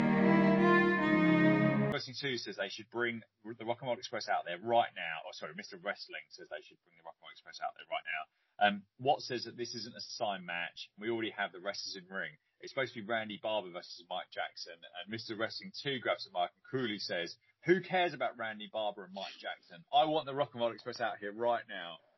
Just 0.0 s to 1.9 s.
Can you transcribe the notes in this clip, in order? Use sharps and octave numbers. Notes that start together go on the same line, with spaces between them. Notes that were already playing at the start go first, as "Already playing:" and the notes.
Already playing: D#3 G3 A#3
E4
F4
C#3 F3 G#3 D#4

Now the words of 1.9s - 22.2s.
Wrestling 2 says they should bring the Rock and Roll Express out there right now. Or sorry, Mr. Wrestling says they should bring the Rock and Roll Express out there right now. Um, Watt says that this isn't a sign match. We already have the wrestlers in ring. It's supposed to be Randy Barber versus Mike Jackson. And Mr. Wrestling 2 grabs the mic and cruelly says, who cares about Randy Barber and Mike Jackson? I want the Rock and Roll Express out here right now.